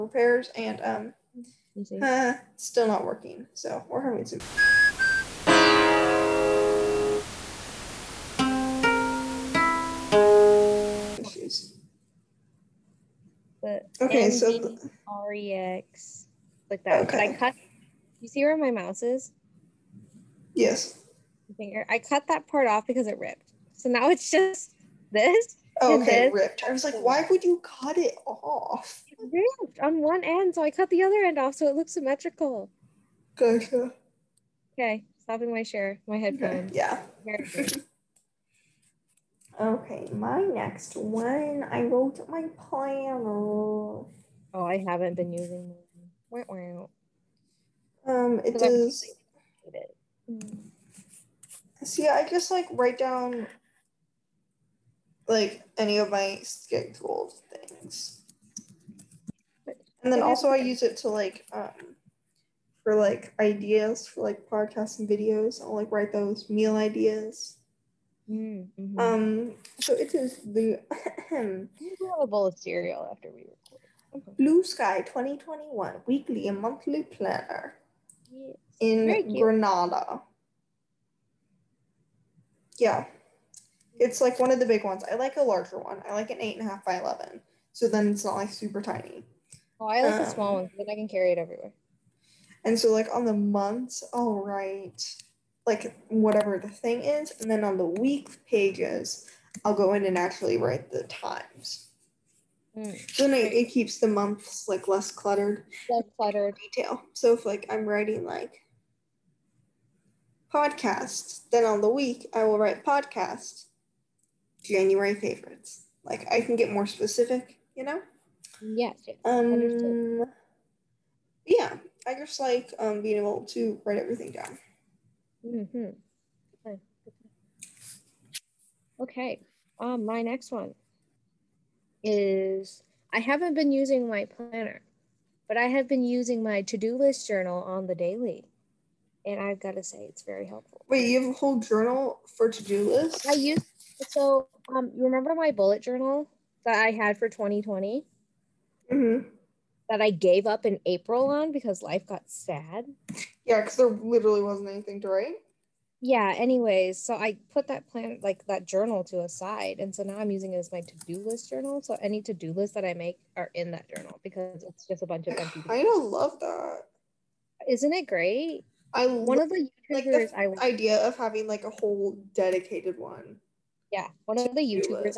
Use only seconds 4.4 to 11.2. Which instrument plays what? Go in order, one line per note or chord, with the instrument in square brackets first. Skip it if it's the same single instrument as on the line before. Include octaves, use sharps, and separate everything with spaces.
[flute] G#6
G6
[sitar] G#2 C#3 E4
[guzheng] C4
A#4
E4
G#3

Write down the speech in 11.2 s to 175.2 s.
issues. The Okay, so REX like that. But I cut. You see where my mouse is? Yes. Finger. I cut that part off because it ripped. So now it's just this. Oh, okay, this- ripped. I was like, why would you cut it off? It ripped on one end, so I cut the other end off so it looks symmetrical. Gotcha. Okay, stopping my share, my Okay. headphones. Yeah. Okay, my next one. I wrote my planner. Oh, I haven't been using mine. Wah. Um, it does. It. See, I just like write down like any of my scheduled things, and then also I use it to like um for like ideas for like podcasts and videos. I'll like write those meal ideas. Mm, mhm. Um, so it is the We'll have a bowl of cereal after we record. Okay. Blue Sky 2021 weekly and monthly planner Yes. in Granada. Yeah, it's like one of the big ones. I like a larger one. I like an eight and a half by eleven. So then it's not like super tiny. Oh, I like the Um, small ones, then I can carry it everywhere. And so like on the months, I'll write like whatever the thing is, and then on the week pages, I'll go in and actually write the times. Mm. So then it, it keeps the months like less cluttered. Less cluttered. detail. So if like I'm writing like podcast, then on the week I will write podcast, January favorites. Like I can get more specific, you know? Yes, yes. Understood. Um yeah, I just like um being able to write everything down. Mm-hmm. Okay. okay. Um, my next one is I haven't been using my planner, but I have been using my to-do list journal on the daily. And I've got to say it's very helpful. Wait, you have a whole journal for to-do lists? I use so um you remember my bullet journal that I had for 2020 Mm-hmm. That I gave up in April on because life got sad? Yeah, because there literally wasn't anything to write. yeah anyways so i put that plan like that journal to a side and so now i'm using it as my to-do list journal so any to-do list that i make are in that journal because it's just a bunch of empty. I love that. isn't it great I one love of the like youtubers the i watch idea of having like a whole dedicated one. yeah one of the youtubers